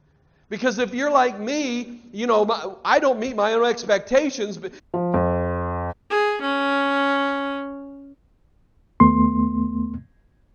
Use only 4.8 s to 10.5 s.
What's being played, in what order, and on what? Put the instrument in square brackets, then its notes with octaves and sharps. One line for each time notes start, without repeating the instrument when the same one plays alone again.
[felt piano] F3
F2
[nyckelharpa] G#4
C#4
[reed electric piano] D#2 A3 B3 C6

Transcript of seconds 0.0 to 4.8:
Because if you're like me, you know, my, I don't meet my own expectations, but,